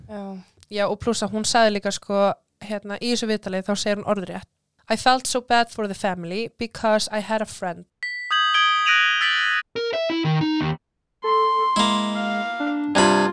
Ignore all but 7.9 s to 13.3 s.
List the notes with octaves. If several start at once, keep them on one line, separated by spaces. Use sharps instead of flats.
B6
D#6 G6 G#6 F#7
D#6 G#6 D7 G7
F#6 A#6 D7 D#7 F7 F#7
E6 A6 B6 D7 F#7
A#4
E5
E4
D#3
D#4
D#2
A4 C6
G#3 A#3 E4
F5
D4
G2 C3 F4 B5 G#6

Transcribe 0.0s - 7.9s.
Já. Já, og pluss að hún sagði líka sko, hérna, í þessu viðtalið þá segir hún orðrétt. I felt so bad for the family because I had a friend.